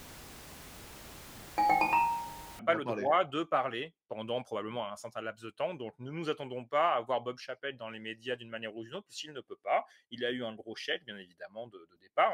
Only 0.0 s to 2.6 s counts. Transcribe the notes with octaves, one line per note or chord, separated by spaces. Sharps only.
G#5
G5
A5
A#5